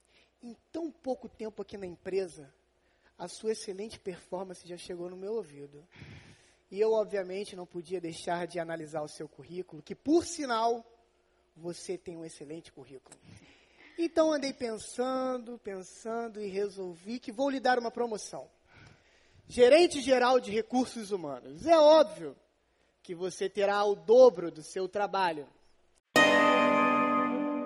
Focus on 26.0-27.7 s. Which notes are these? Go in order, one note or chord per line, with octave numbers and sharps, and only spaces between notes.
B3 D4 G#4 D5 D#5 C6